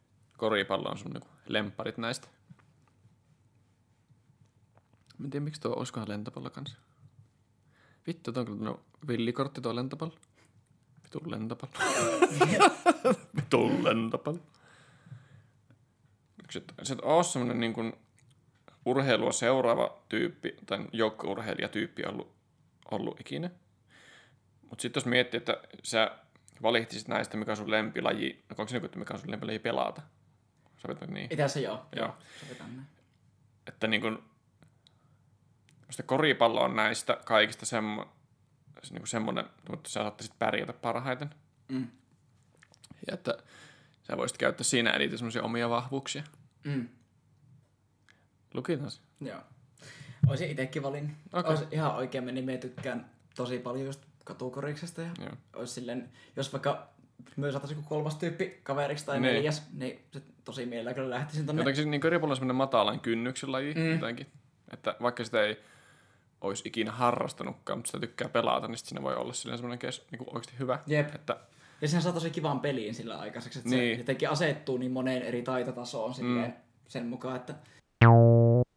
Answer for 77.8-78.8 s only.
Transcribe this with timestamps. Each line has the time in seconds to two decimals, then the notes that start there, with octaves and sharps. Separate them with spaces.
78.01 A#2
78.55 B2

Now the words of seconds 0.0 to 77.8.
koripallo on sun niinku lemparit näistä. Mä en tiedä, miksi tuo olisikohan lentopallo kanssa. Vittu, tuo on kyllä no, villikortti tuo lentopallo. Vitun lentopallo. Vitun lentopallo. Se, et semmonen niin kuin urheilua seuraava tyyppi, tai joukkourheilijatyyppi ollut, ollut ikinä. Mutta sitten jos miettii, että sä valittisit näistä, mikä on sun lempilaji, no onko se niin, että mikä on sun lempilaji pelata? Sovitaan niin? Itässä joo. Joo. Sovitaan näin. että niin kuin, musta koripallo on näistä kaikista semmo, se niin semmoinen, mutta sä saattaisit pärjätä parhaiten. Mm. Ja että sä voisit käyttää siinä eniten semmoisia omia vahvuuksia. Mm. Lukitaan se. Joo. Olisin itsekin valinnut. Okay. Olisi ihan oikein meni, mä tykkään tosi paljon just katukoriksesta ja Joo. olisi silleen, jos vaikka myös saataisiin joku kolmas tyyppi kaveriksi tai Niin. neljäs, niin se tosi mielellä kyllä lähtisin tonne. Jotenkin niin koripallo on semmoinen matalan kynnyksen laji mm. jotenkin. Että vaikka sitä ei olisi ikinä harrastanutkaan, mutta sitä tykkää pelata, niin siinä voi olla silleen semmoinen kes, niin kuin oikeasti hyvä. Jep. Että Ja sehän saa tosi kivan peliin sillä aikaiseksi, että Niin. se jotenkin asettuu niin moneen eri taitotasoon silleen, sen mukaan, että